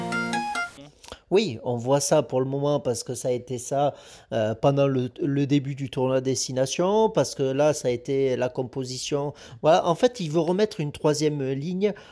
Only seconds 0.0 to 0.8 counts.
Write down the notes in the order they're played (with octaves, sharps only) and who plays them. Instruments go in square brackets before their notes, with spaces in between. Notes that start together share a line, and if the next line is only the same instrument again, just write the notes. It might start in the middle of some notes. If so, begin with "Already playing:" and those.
Already playing: [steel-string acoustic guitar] A#2 F3 A#3
[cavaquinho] F5
G#5
F5